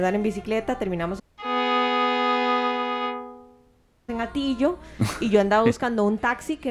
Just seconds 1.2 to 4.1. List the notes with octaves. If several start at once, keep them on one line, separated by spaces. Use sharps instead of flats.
B3 G#4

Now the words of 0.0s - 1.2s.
andar en bicicleta terminamos